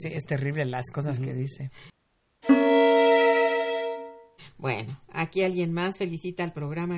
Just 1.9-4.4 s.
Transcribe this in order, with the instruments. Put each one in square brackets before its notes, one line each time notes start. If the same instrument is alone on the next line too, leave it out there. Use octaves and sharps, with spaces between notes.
[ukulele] C#4 [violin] A#4 E5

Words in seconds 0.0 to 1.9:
Sí, es terrible las cosas que dice.